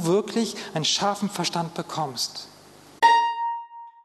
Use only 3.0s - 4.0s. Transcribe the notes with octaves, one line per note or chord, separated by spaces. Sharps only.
A#5